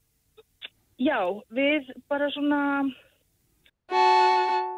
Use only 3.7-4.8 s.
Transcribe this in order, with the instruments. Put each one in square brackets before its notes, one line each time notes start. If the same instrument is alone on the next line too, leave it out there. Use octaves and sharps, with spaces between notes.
[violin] F#4 A5